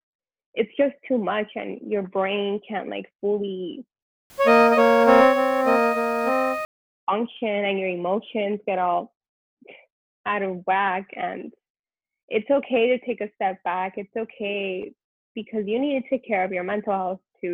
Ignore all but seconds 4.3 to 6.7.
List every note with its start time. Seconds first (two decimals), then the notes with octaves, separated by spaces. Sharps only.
4.39 C#5
4.46 A#3 D#5
4.71 D#5
4.77 A#3 C#5
5.07 C4 C#5
5.36 C4
5.66 A#3 D#5
5.96 A#3
6.25 C4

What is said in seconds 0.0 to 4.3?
it's just too much and your brain can't like fully